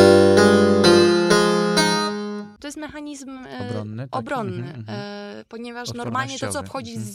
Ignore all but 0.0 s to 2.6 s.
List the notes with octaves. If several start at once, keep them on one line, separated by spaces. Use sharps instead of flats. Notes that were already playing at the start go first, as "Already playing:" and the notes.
Already playing: G2 F4
G#3
F3
G#3
D#4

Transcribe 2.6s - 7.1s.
to jest mechanizm e, obronny, obronny mhm, mhm. e, ponieważ normalnie to, co wchodzi z mhm.